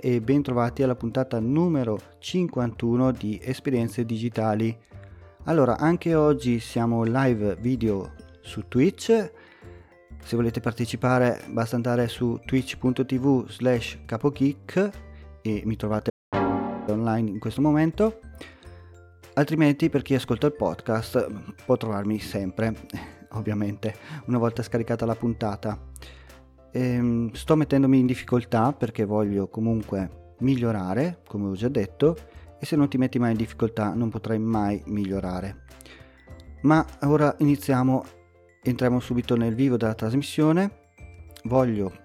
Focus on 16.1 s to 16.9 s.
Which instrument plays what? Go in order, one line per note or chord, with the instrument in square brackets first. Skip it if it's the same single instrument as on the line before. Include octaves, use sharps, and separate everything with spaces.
[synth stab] G#1 G2 G3 A#3 C#4